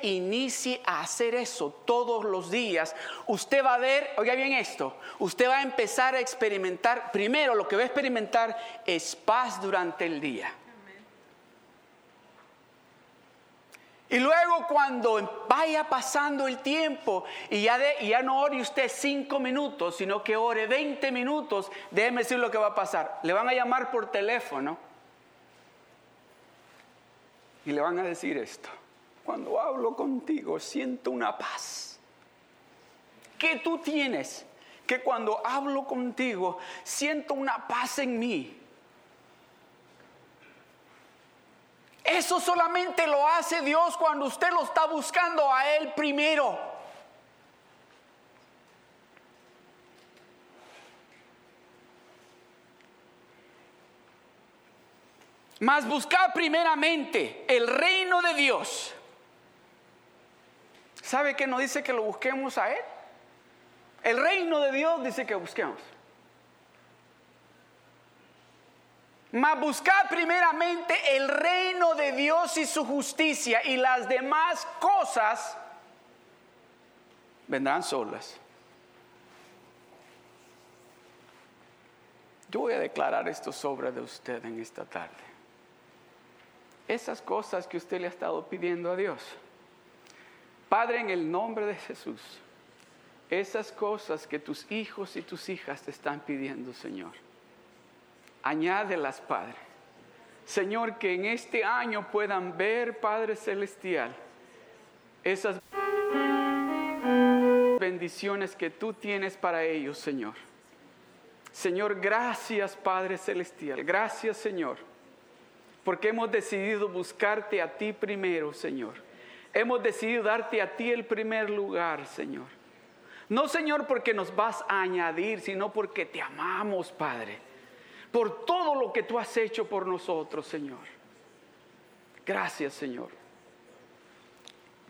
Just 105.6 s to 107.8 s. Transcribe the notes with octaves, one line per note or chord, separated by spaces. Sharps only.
G4 G#4
C#4 G4
D#4
B3 G5
B4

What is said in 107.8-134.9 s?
bendiciones que tú tienes para ellos, Señor. Señor, gracias, Padre Celestial. Gracias, Señor, porque hemos decidido buscarte a ti primero, Señor. Hemos decidido darte a ti el primer lugar, Señor. No, Señor, porque nos vas a añadir, sino porque te amamos, Padre. Por todo lo que tú has hecho por nosotros, Señor. Gracias, Señor.